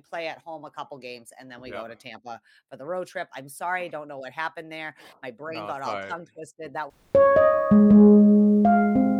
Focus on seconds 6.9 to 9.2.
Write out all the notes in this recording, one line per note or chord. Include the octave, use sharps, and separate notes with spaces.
C#5
D#5
G#3
G#3
F5
C4